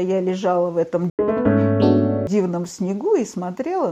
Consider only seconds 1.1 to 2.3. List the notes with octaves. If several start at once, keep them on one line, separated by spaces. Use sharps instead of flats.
G#3
A3
B3
G#2 A3 C#4
G#3 B3 D4 F#4